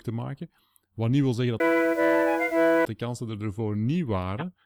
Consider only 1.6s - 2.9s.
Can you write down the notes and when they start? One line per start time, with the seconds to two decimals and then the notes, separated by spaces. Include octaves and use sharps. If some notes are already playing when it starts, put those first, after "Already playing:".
Already playing: E4 B4
1.96 E4 B4 D5
2.11 A5
2.24 G#5
2.37 F5
2.49 E4 B4 E5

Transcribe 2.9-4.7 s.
de kansen er ervoor niet waren,